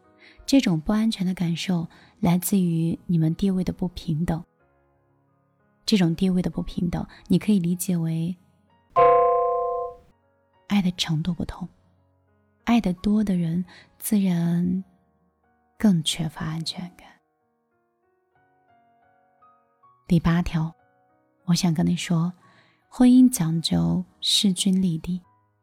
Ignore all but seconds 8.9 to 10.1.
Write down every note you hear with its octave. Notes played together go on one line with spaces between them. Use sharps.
B4 C5 F5 C6